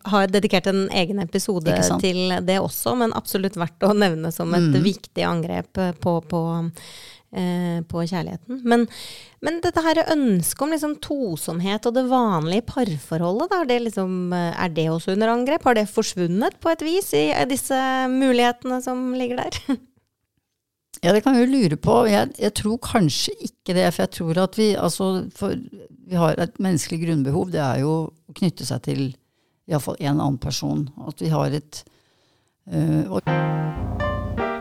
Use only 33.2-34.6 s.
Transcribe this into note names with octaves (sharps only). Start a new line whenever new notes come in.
D#3 F3 C4 G5
A#1 F2 G#2
D5 C6
A#3 G4 E5